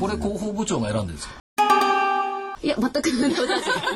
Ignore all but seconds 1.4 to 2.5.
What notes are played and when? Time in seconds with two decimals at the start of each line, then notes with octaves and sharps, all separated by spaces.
1.58 G#4
1.70 G4
1.81 G4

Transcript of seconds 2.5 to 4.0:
いや、全くの私です。